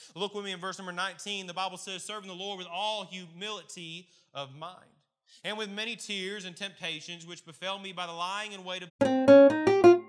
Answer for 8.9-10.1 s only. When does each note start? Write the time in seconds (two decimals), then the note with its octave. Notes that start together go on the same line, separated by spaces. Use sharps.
9.01 C#4
9.05 C4
9.28 C#4
9.50 D#4
9.67 G4
9.84 F4